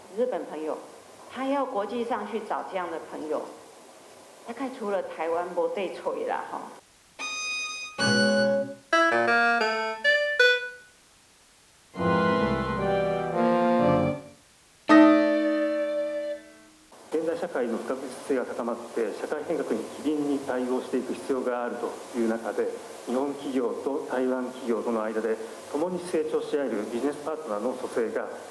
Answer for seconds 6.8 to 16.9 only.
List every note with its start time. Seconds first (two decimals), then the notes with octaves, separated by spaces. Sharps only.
7.19 D#6
7.98 B2 G#3 C#4 F#6
8.93 E4
9.11 A#2
9.27 A#3
9.60 A3
10.05 D5
10.39 B4
11.96 F2 G#2 E3 A#4 B4 C6
12.36 C2 A3
12.76 B2 E3 G3 D5 G5
13.33 F3 A#3
13.78 F#1 D3 D5
14.89 A3 D#4 D5 D#6 A#6